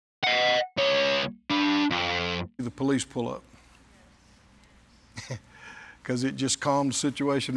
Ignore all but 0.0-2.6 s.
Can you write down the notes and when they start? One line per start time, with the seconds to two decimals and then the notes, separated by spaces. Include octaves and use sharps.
0.24 D#5 F#5
0.77 C#2 C#5
1.50 D4 B5
1.90 F2